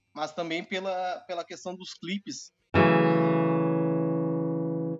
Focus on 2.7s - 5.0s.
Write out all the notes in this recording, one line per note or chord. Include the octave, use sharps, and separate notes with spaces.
C#3 E3 F#3 A3